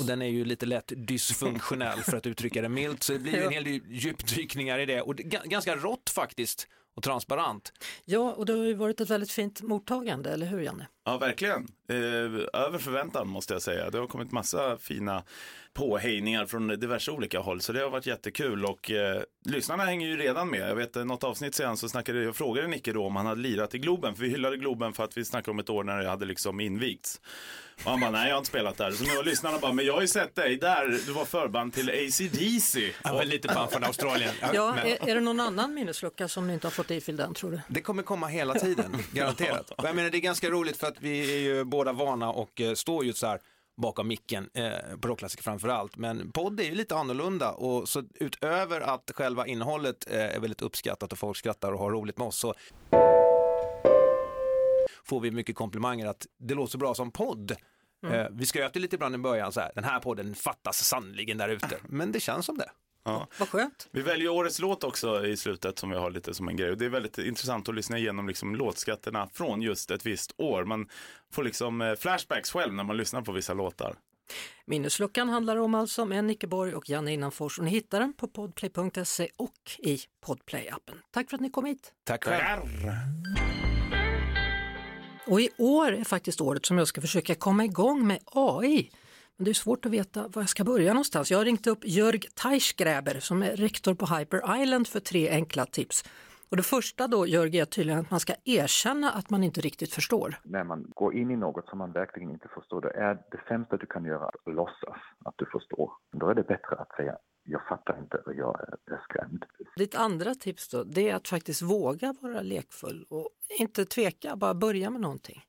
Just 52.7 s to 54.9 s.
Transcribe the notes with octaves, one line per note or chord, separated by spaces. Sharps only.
B4 C#5 E5 A5
C5 D5